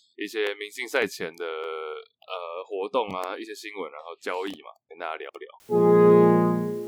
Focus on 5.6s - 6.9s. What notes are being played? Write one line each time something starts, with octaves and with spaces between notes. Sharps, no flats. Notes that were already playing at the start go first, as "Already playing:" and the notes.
A#2 F3 G#3 G#4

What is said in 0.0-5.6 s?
一些明星赛前的呃活动啊，一些新闻，然后交易嘛，跟大家聊聊。